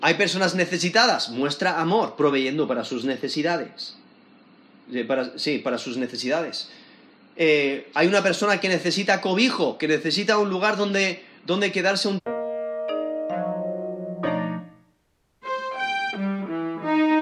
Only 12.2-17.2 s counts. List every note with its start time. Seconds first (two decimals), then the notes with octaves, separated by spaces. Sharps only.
12.26 A#3 D#5
12.88 D#4 G#4 D5
13.30 F3 F#3 F5
14.23 B2 F3 A3 D4 D#4 C#5 D5 A#5
15.44 C5
15.77 G5
16.17 G3
16.49 E3
16.83 D#4